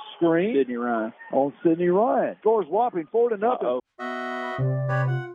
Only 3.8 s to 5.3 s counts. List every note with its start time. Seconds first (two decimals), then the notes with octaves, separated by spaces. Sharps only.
3.99 B3 F#4 D#5 E5
4.58 C3 D5
4.89 C3 G4 B4 C#5
5.08 F4 F#5